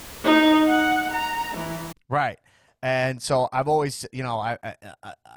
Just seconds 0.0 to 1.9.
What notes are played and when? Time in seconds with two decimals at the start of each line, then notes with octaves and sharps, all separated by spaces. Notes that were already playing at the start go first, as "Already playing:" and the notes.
0.24 D#4
0.70 F#5
1.12 A#5
1.53 E3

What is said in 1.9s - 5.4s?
Right. And so I've always, you know, I, I, I